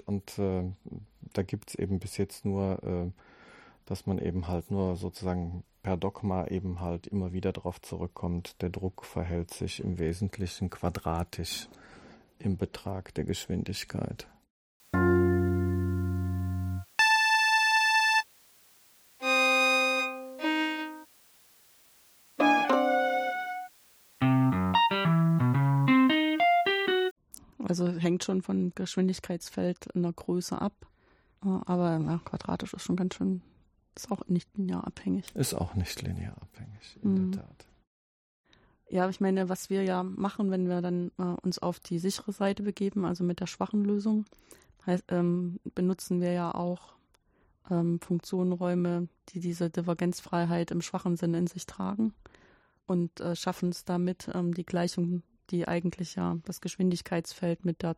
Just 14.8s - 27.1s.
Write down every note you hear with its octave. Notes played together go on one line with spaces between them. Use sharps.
F#2 F4
A5
C4 D#6
D#4
E3 A#3 D4 D#5 G#5
C4 D5 F#5
C3
F#2
A#5
G3
E3
B2
C#3
C4
D#4
F5
G4
F#4